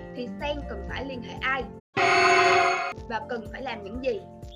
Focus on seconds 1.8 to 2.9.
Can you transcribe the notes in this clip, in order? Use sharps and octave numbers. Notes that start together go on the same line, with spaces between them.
F#4 G4 C#5 F5 C6 D#6 C#7